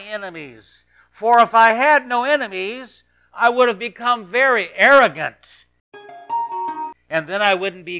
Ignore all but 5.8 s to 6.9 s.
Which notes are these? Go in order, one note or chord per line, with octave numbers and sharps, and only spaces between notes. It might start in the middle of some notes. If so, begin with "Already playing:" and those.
G#4
F5
A#5
F#4
D#4